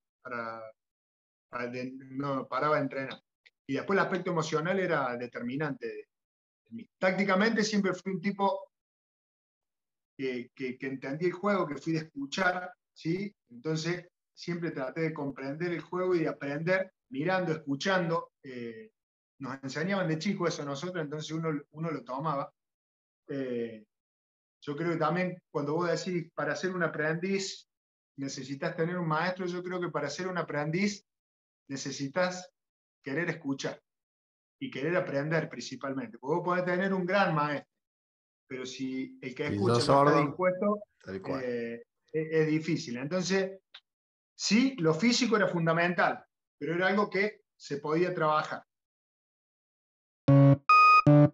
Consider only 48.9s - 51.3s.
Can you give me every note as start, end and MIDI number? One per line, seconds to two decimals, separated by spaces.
50.28 50.53 49
50.69 51.00 87
51.07 51.25 50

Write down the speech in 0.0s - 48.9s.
para, no paraba de entrenar. Y después el aspecto emocional era determinante. Tácticamente siempre fui un tipo que, que, que entendí el juego, que fui de escuchar, ¿sí? Entonces siempre traté de comprender el juego y de aprender mirando, escuchando. Eh, nos enseñaban de chico eso nosotros, entonces uno, uno lo tomaba. Eh, yo creo que también cuando vos decís, para ser un aprendiz necesitas tener un maestro, yo creo que para ser un aprendiz necesitas querer escuchar y querer aprender principalmente. Porque vos podés tener un gran maestro, pero si el que escucha no está dispuesto, eh, es, es, difícil. Entonces, Sí, lo físico era fundamental, pero era algo que se podía trabajar.